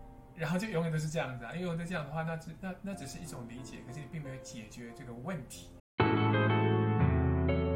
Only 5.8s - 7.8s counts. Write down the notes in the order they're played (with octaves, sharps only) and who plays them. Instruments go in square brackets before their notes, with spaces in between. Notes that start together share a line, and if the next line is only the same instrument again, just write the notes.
[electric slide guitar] A2 E3 G#3 C#4 E4 F#4 A4
F#4 A4
G#4 C5
F#4 A4
E2 C3 F#3
A4 C#5